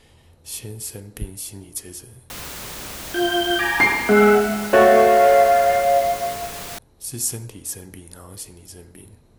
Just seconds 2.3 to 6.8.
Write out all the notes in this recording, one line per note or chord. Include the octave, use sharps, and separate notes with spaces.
F4 G6
G#5 A#5 D6
C7
G#3 E5 F#5
A3 F#4 C#5 F5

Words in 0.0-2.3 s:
先生病心理这层，